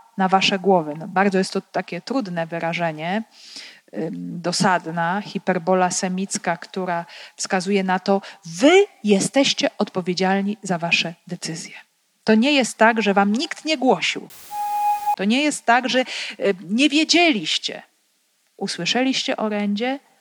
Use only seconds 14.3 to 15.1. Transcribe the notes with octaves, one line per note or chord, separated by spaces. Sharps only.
G#5